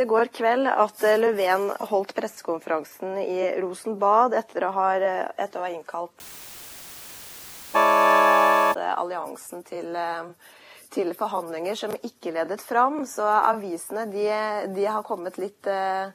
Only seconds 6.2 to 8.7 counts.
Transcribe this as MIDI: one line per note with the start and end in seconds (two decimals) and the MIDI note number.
7.74 8.71 56
7.74 8.71 64
7.74 8.71 73
7.74 8.71 74
7.74 8.71 80
7.74 8.71 81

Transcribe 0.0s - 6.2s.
går kveld at eh, Löfven holdt pressekonferansen i Rosenbad etter å ha, etter å ha innkalt